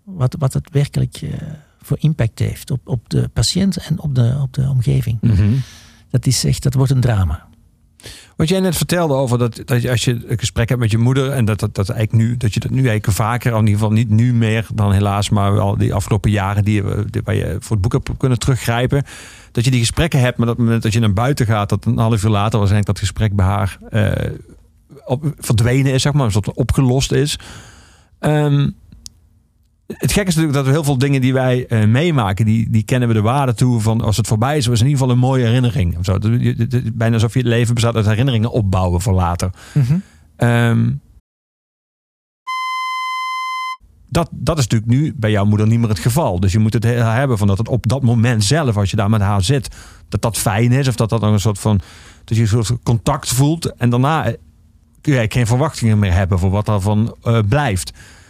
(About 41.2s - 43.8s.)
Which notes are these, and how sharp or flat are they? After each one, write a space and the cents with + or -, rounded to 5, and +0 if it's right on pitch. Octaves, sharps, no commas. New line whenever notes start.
C6 -25